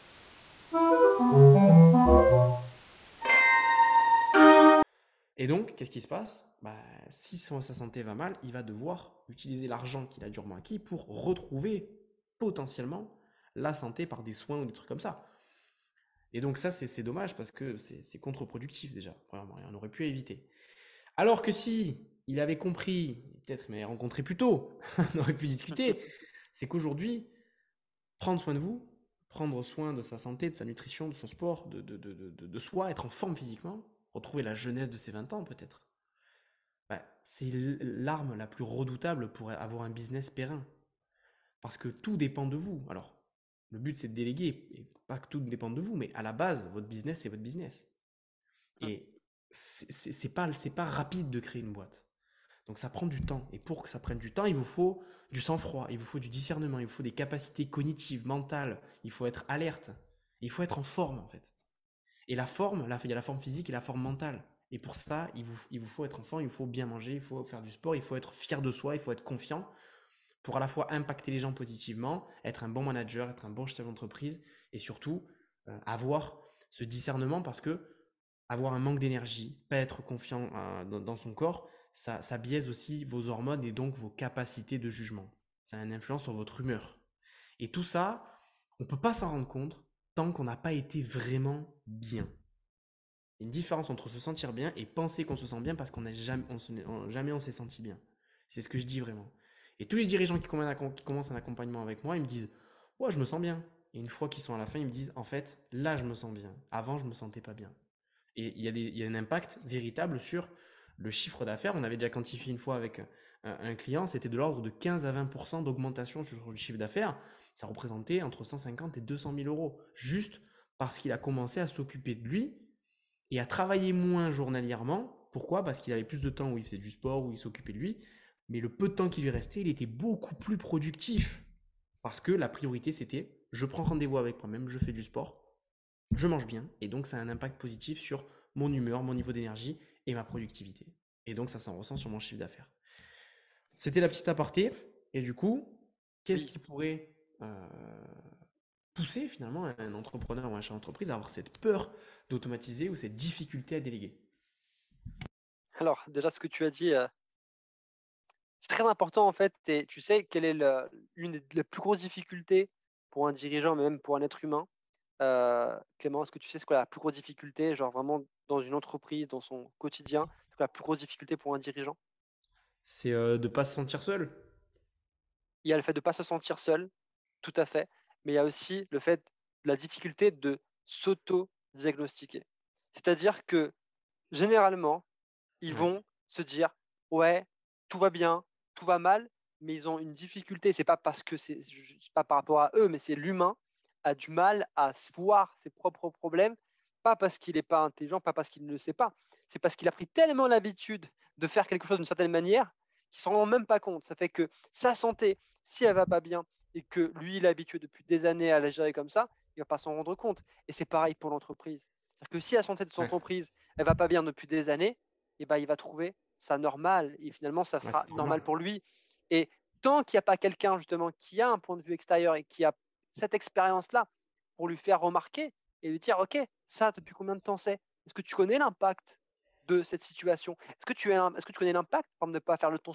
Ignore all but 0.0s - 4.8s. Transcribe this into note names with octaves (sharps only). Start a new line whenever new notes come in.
E4
B4
G4
B3
C#3
G3
E3
B3
C#2
C5
B2
C5 A#5 C6
D#4 G4 F6 G6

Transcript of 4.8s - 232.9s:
Et donc, qu'est-ce qui se passe? Bah, Si sa santé va mal, il va devoir utiliser l'argent qu'il a durement acquis pour retrouver potentiellement la santé par des soins ou des trucs comme ça. Et donc ça, c'est dommage parce que c'est contre-productif déjà. on aurait pu éviter. Alors que si il avait compris, peut-être mais rencontré plus tôt, on aurait pu discuter, c'est qu'aujourd'hui, prendre soin de vous, prendre soin de sa santé, de sa nutrition, de son sport, de soi, être en forme physiquement, retrouver la jeunesse de ses 20 ans peut-être, bah, c'est l'arme la plus redoutable pour avoir un business périn. Parce que tout dépend de vous. Alors, le but c'est de déléguer, et pas que tout dépende de vous, mais à la base, votre business c'est votre business. Ah. Et c'est pas, pas rapide de créer une boîte. Donc ça prend du temps. Et pour que ça prenne du temps, il vous faut du sang-froid, il vous faut du discernement, il vous faut des capacités cognitives, mentales, il faut être alerte, il faut être en forme en fait. Et la forme, là, il y a la forme physique et la forme mentale. Et pour ça, il vous, faut être en forme, il faut bien manger, il faut faire du sport, il faut être fier de soi, il faut être confiant pour à la fois impacter les gens positivement, être un bon manager, être un bon chef d'entreprise et surtout euh, avoir ce discernement parce que avoir un manque d'énergie, pas être confiant euh, dans, son corps, ça, ça biaise aussi vos hormones et donc vos capacités de jugement. Ça a une influence sur votre humeur. Et tout ça, on ne peut pas s'en rendre compte tant qu'on n'a pas été vraiment bien. Il y a une différence entre se sentir bien et penser qu'on se sent bien parce qu'on n'a jamais, on jamais on s'est senti bien. C'est ce que je dis vraiment. Et tous les dirigeants qui commencent un accompagnement avec moi, ils me disent Ouais, je me sens bien. Et une fois qu'ils sont à la fin, ils me disent En fait, là, je me sens bien. Avant, je me sentais pas bien. Et il y, a y a un impact véritable sur le chiffre d'affaires. On avait déjà quantifié une fois avec un, client, c'était de l'ordre de 15 à 20% d'augmentation sur le chiffre d'affaires. Ça représentait entre 150 et 200 000 euros. Juste parce qu'il a commencé à s'occuper de lui et à travailler moins journalièrement. Pourquoi? Parce qu'il avait plus de temps où il faisait du sport, où il s'occupait de lui mais le peu de temps qui lui restait, il était beaucoup plus productif. Parce que la priorité, c'était je prends rendez-vous avec moi-même, je fais du sport, je mange bien, et donc ça a un impact positif sur mon humeur, mon niveau d'énergie et ma productivité. Et donc ça s'en ressent sur mon chiffre d'affaires. C'était la petite aparté. Et du coup, qu'est-ce qui pourrait euh, pousser finalement un entrepreneur ou un chef d'entreprise à avoir cette peur d'automatiser ou cette difficulté à déléguer Alors, déjà, ce que tu as dit, euh, c'est très important en fait. tu sais quelle est l'une des plus grosses difficultés pour un dirigeant, mais même pour un être humain. Euh, Clément, est-ce que tu sais ce qu'est la plus grosse difficulté, genre vraiment dans une entreprise, dans son quotidien, la plus grosse difficulté pour un dirigeant? C'est euh, de ne pas se sentir seul. Il y a le fait de ne pas se sentir seul, tout à fait, mais il y a aussi le fait, la difficulté de s'auto-diagnostiquer. C'est-à-dire que généralement, ils vont se dire Ouais, tout va bien, tout va mal, mais ils ont une difficulté. C'est pas parce que c'est pas par rapport à eux, mais c'est l'humain a du mal à voir ses propres problèmes, pas parce qu'il n'est pas intelligent, pas parce qu'il ne le sait pas. C'est parce qu'il a pris tellement l'habitude de faire quelque chose d'une certaine manière qu'il s'en rend même pas compte. Ça fait que sa santé, si elle va pas bien et que lui il est habitué depuis des années à la gérer comme ça, il va pas s'en rendre compte. Et c'est pareil pour l'entreprise. C'est-à-dire que si la santé de son entreprise elle va pas bien depuis des années, et eh ben, il va trouver ça normal et finalement ça sera normal pour lui. Et tant qu'il n'y a pas quelqu'un justement qui a un point de vue extérieur et qui a cette expérience-là pour lui faire remarquer et lui dire ok ça depuis combien de temps c'est? Est-ce que tu connais l'impact de cette situation? Est-ce que tu est-ce que tu connais l'impact par de ne pas faire le ton